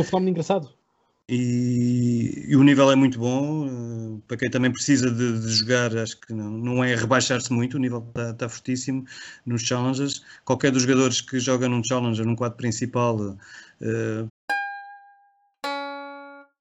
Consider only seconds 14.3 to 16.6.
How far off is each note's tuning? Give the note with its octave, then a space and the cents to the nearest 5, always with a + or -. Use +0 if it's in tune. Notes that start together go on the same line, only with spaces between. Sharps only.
G5 +45
C#4 +25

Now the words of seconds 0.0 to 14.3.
um fenómeno engraçado. E, e, o nível é muito bom. Uh, para quem também precisa de, de jogar, acho que não, não é rebaixar-se muito. O nível está, está fortíssimo nos challenges. Qualquer dos jogadores que joga num challenger, num quadro principal, uh,